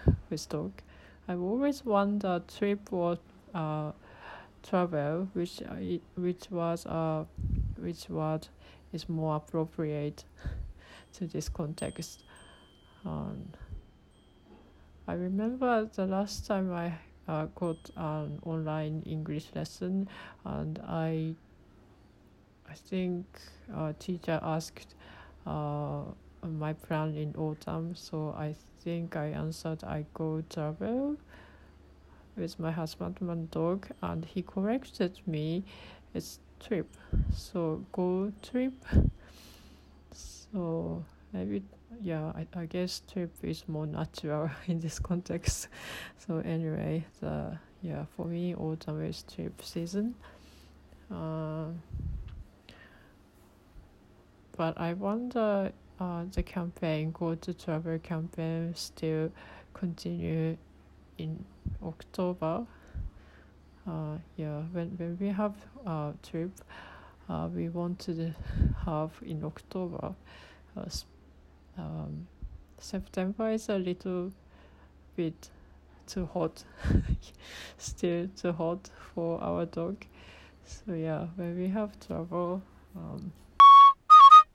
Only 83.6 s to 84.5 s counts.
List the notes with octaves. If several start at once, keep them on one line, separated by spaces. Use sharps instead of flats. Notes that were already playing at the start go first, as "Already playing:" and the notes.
Already playing: C#6
D#6
C#6
D#6